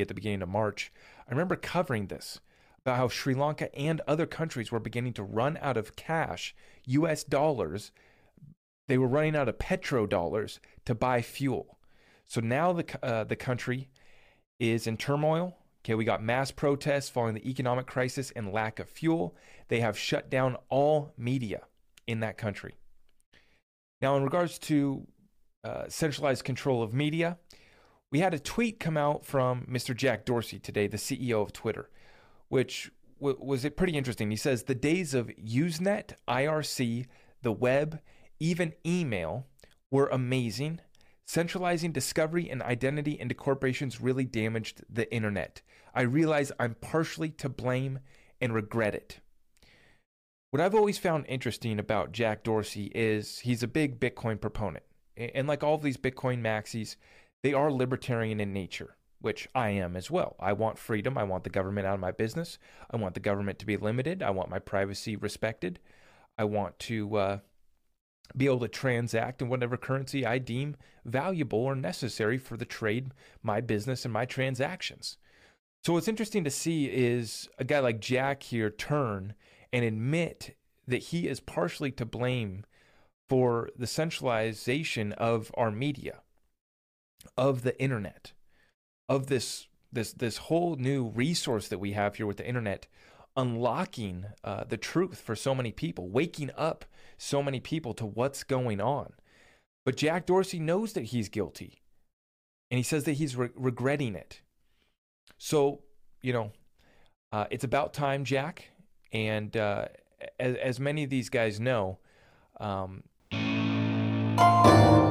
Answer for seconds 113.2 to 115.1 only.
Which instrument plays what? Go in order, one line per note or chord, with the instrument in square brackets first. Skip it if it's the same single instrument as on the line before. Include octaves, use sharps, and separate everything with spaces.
[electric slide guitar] A2 C#4
[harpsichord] F5 [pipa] B5 C6
[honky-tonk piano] D#2 G#2 [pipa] F#3 E4 [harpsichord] F#4 D5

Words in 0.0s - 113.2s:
at the beginning of March. I remember covering this about how Sri Lanka and other countries were beginning to run out of cash, U.S. dollars. They were running out of petrodollars to buy fuel. So now the uh, the country is in turmoil. Okay, we got mass protests following the economic crisis and lack of fuel. They have shut down all media in that country. Now, in regards to uh, centralized control of media, we had a tweet come out from Mr. Jack Dorsey today, the CEO of Twitter, which w- was pretty interesting. He says the days of Usenet, IRC, the web, even email were amazing Centralizing discovery and identity into corporations really damaged the internet. I realize I'm partially to blame and regret it. What I've always found interesting about Jack Dorsey is he's a big Bitcoin proponent. And like all of these Bitcoin maxis, they are libertarian in nature, which I am as well. I want freedom. I want the government out of my business. I want the government to be limited. I want my privacy respected. I want to uh, be able to transact in whatever currency I deem valuable or necessary for the trade, my business, and my transactions. So, what's interesting to see is a guy like Jack here turn and admit that he is partially to blame for the centralization of our media, of the internet, of this this this whole new resource that we have here with the internet unlocking uh, the truth for so many people, waking up so many people to what's going on. But Jack Dorsey knows that he's guilty, and he says that he's re- regretting it. So, you know, uh, it's about time, Jack. And uh, as, as, many of these guys know, um,